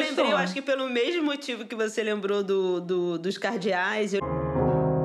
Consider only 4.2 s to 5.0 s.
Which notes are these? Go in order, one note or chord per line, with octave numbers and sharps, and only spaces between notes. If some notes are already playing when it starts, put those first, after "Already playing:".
Already playing: D#2 C#3 E3 C4 C6
C2 C3 D#3 F#3 C4